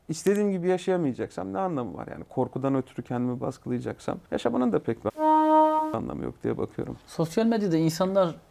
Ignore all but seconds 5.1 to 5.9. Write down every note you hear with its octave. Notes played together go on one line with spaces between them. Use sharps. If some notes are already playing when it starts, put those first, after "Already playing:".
D#4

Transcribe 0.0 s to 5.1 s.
İstediğim gibi yaşayamayacaksam ne anlamı var yani korkudan ötürü kendimi baskılayacaksam yaşamanın da pek bir